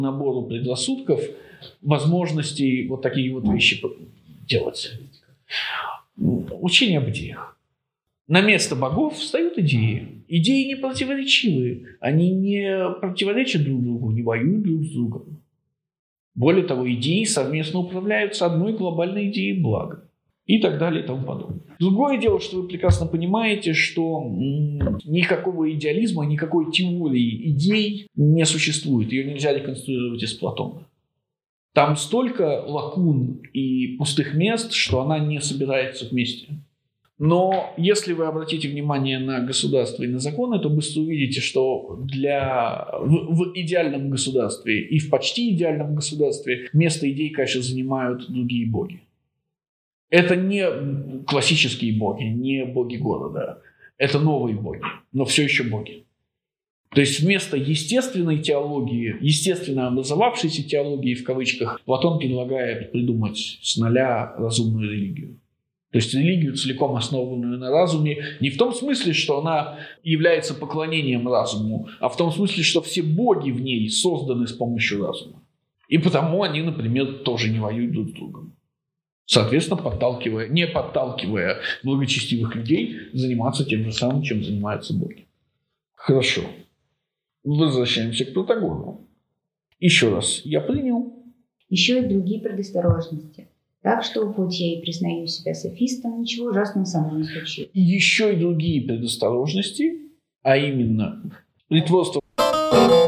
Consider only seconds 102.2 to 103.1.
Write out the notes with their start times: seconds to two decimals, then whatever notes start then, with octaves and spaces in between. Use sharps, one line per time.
102.38 D4 E4 C5 E5 C6
102.53 D#4
102.72 E2 D3 E3 G3 A#3 B3
102.89 E3 F3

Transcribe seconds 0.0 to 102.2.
набору предрассудков, возможности вот такие вот вещи делать. Учение об идеях. На место богов встают идеи. Идеи не противоречивые. Они не противоречат друг другу, не воюют друг с другом. Более того, идеи совместно управляются одной глобальной идеей блага. И так далее и тому подобное. Другое дело, что вы прекрасно понимаете, что никакого идеализма, никакой теории идей не существует. Ее нельзя реконструировать из Платона. Там столько лакун и пустых мест, что она не собирается вместе. Но если вы обратите внимание на государство и на законы, то быстро увидите, что для, в, в идеальном государстве и в почти идеальном государстве место идей, конечно, занимают другие боги. Это не классические боги, не боги города. Это новые боги, но все еще боги. То есть вместо естественной теологии, естественно образовавшейся теологии в кавычках, Платон предлагает придумать с нуля разумную религию. То есть религию, целиком основанную на разуме, не в том смысле, что она является поклонением разуму, а в том смысле, что все боги в ней созданы с помощью разума. И потому они, например, тоже не воюют друг с другом. Соответственно, подталкивая, не подталкивая благочестивых людей заниматься тем же самым, чем занимаются боги. Хорошо. Возвращаемся к Протагору. Еще раз, я принял. Еще и другие предосторожности. Так что, хоть я и признаю себя софистом, ничего ужасного со мной не случилось. Еще и другие предосторожности, а именно притворство